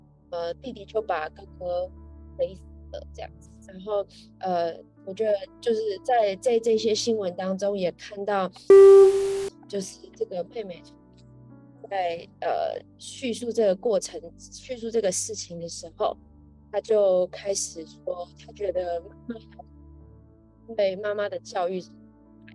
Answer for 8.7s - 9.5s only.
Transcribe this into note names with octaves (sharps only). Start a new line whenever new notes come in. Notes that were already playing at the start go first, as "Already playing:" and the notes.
Already playing: G4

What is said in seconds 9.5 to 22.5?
就是这个妹妹在呃叙述这个过程、叙述这个事情的时候，她就开始说，她觉得妈妈因为妈妈的教育，